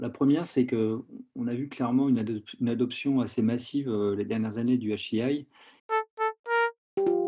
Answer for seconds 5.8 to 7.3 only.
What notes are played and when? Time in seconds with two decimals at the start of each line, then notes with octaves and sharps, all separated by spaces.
5.90 A4
6.19 A4
6.48 A#4
6.97 G4
7.07 F4